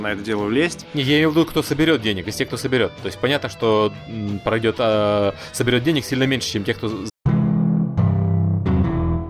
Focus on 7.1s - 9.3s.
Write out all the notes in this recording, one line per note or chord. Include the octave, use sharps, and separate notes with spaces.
C3 E3 F3 G#3
G2 C3 E3 G3
E2 G2 C3 F#3
E1 E2 E3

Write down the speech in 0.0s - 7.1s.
на это дело влезть. Не, я имею в виду, кто соберет денег, из тех, кто соберет. То есть понятно, что пройдет, а, соберет денег сильно меньше, чем тех, кто